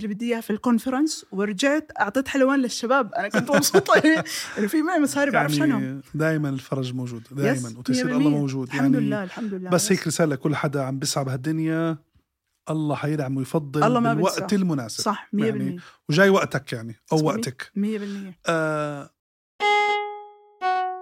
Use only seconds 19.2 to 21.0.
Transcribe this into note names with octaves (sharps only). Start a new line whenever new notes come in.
G#4
F#4